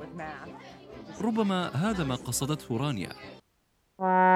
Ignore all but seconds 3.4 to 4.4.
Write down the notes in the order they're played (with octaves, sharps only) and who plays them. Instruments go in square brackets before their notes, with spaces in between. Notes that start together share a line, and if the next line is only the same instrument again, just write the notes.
[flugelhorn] F#3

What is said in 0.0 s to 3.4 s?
with math. ربما هذا ما قصدته رانيا